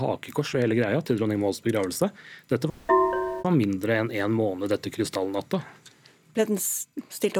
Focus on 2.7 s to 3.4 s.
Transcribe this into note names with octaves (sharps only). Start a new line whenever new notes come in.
E4 F#4 E5
C#5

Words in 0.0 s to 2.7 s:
hakekors og hele greia til dronning Mauds begravelse. Dette